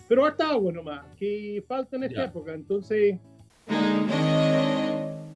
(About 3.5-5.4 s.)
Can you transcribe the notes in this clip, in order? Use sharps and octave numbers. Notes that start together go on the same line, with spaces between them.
D3 G#3 A#3 D#4
D#3 G#3 C4 D4 C#5 D#5